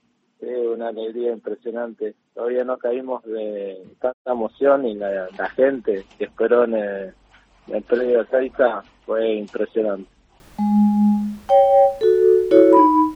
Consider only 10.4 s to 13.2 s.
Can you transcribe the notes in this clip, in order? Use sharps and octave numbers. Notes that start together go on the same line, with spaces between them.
G#3
C#5 G5
F#4 A4
E4 F#4 A4 C#5
D#4 B5